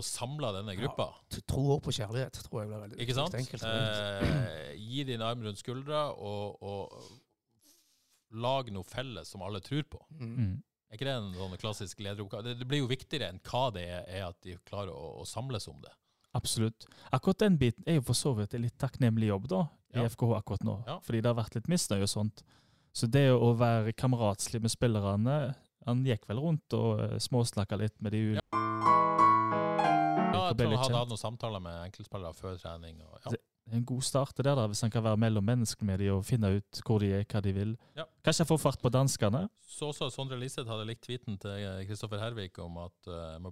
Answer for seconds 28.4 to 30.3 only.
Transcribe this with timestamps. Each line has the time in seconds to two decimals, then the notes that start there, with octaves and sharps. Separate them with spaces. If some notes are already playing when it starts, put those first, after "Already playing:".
28.53 A2 C6 D6
28.81 C6
28.86 E3 G#3 B5 C#6
29.18 A2 B5 C#6
29.51 E3 G#3
29.79 G#5
29.84 D#3 F5 G5
30.17 F#3 A3